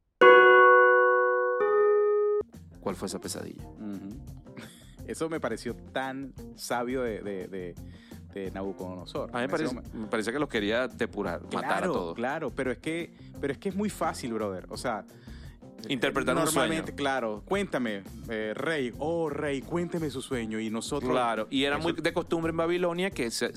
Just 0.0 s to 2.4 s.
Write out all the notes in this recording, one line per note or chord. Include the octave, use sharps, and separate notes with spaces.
F#4 B4
G#4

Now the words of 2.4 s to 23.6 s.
cuál fue esa pesadilla. Eso me pareció tan sabio de, de, de, de Nabucodonosor. A mí me parece, me que los quería depurar, matar a todos. Claro, pero es que, pero es que es muy fácil, brother. O sea, Interpretar un normalmente, sueño. claro. Cuéntame, eh, rey, oh rey, cuénteme su sueño y nosotros. Claro, y era Eso- muy de costumbre en Babilonia que se...